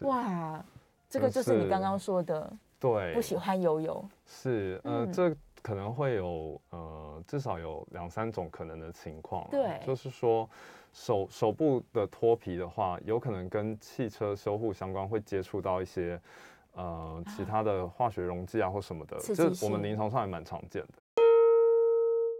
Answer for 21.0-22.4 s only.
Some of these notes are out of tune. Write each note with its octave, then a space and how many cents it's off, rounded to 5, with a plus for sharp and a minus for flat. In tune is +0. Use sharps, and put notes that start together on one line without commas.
A#4 -20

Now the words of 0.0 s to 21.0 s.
哇。这个就是你刚刚说的，对，不喜欢油油。是，呃，嗯、这可能会有，呃，至少有两三种可能的情况。对，就是说手手部的脱皮的话，有可能跟汽车修护相关，会接触到一些呃其他的化学溶剂啊或什么的，这我们临床上也蛮常见的。